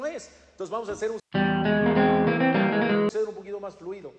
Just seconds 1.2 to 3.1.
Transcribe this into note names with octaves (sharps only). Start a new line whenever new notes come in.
E2 G3
G#3
E2 A#3
G#3 C4
E3 A#3
C4
G3 A#3
E3 G#3
A#3
G#3